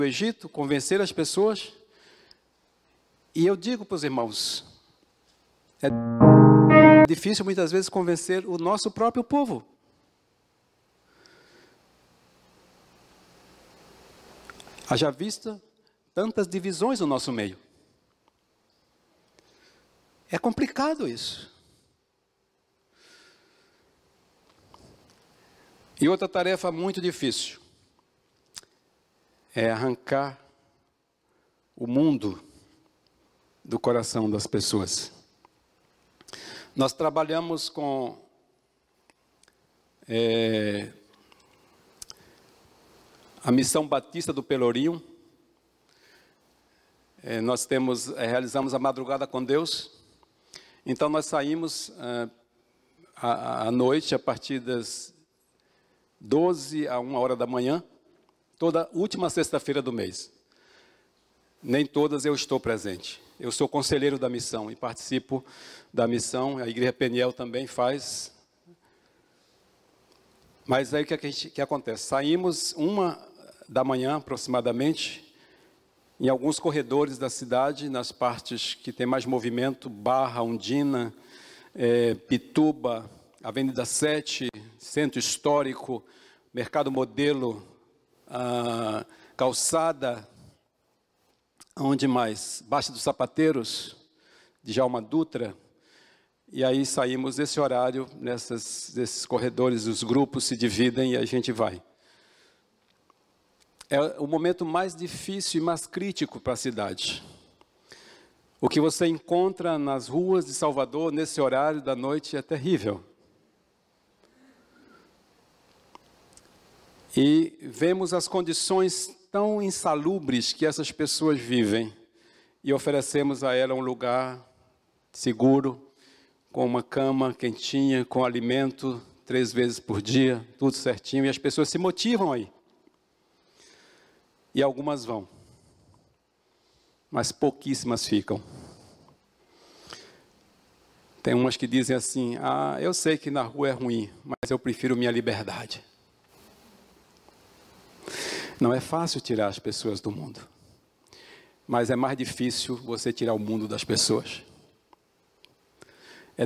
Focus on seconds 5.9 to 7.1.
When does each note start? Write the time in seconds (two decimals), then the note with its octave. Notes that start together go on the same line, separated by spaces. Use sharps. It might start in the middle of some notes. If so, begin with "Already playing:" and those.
Already playing: A#2
6.21 C3 D#3 G#3
6.71 D#4